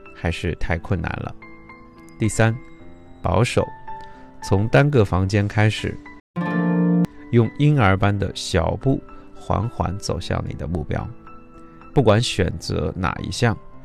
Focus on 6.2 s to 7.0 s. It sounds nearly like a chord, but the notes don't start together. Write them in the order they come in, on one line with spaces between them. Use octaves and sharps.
F3 D4 A3 A#3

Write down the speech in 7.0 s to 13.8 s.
用婴儿般的小步缓缓走向你的目标。不管选择哪一项，